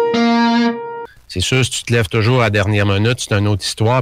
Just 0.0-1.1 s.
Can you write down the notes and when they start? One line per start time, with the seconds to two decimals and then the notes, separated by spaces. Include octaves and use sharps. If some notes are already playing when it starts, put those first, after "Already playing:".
Already playing: A#4
0.14 A#3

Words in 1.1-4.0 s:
C'est sûr, si tu te lèves toujours à la dernière minute, c'est une autre histoire,